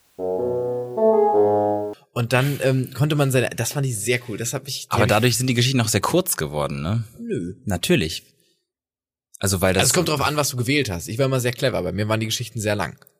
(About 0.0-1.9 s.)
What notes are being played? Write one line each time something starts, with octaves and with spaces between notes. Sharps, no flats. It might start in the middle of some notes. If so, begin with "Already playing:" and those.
F#2
B2
A3
G#4
G#2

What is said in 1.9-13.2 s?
Und dann ähm, konnte man seine, das fand ich sehr cool. Das habe ich. Aber dadurch sind die Geschichten auch sehr kurz geworden, ne? Nö. Natürlich. Also weil das. Also es kommt drauf an, was du gewählt hast. Ich war immer sehr clever. Bei mir waren die Geschichten sehr lang.